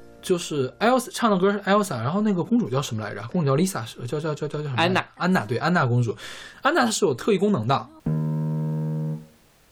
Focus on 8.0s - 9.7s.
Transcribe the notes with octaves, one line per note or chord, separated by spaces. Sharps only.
D#3 A#3